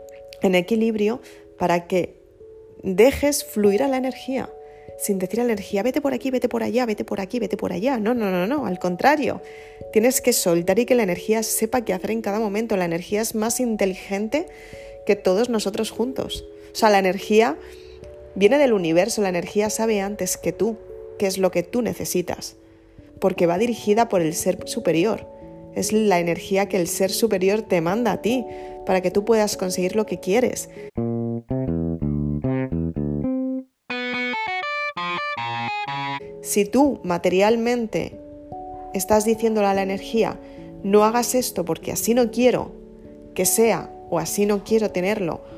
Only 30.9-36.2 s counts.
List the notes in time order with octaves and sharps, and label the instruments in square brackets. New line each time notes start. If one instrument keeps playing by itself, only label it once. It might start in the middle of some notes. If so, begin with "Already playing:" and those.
[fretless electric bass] A#2
C3
E2
D2
C3
E2
D2
C4
[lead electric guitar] B3
B3
A4
F#4
D5
F3
D5
A#2
G#4
C#3